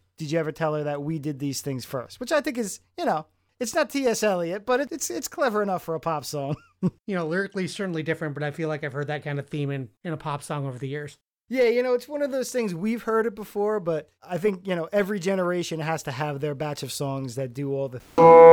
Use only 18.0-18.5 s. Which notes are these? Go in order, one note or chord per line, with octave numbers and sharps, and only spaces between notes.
E3